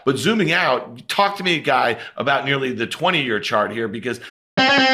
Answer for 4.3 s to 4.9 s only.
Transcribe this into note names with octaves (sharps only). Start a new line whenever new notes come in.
C4
C#4
C4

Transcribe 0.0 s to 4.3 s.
But zooming out, talk to me, guy, about nearly the 20 year chart here because